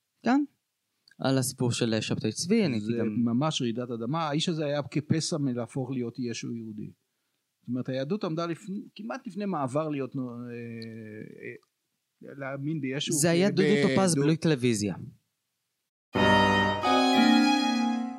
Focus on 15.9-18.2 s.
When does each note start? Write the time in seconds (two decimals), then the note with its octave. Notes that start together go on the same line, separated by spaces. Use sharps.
16.15 B1 G2 B2 D#5 A#5
16.83 C4 F#4 D5 D#5 F#5 G#5 D#6
17.13 A#3 D4 B6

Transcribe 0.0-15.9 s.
כן. על הסיפור של אה, שבתאי צבי אני הייתי זה גם ממש רעידת אדמה, האיש הזה היה כפסע מלהפוך להיות ישו יהודי. זאת אומרת היהדות עמדה לפני, כמעט לפני מעבר להיות, אה, אה, להאמין בישו. זה היה דודו טופז בלי טלוויזיה.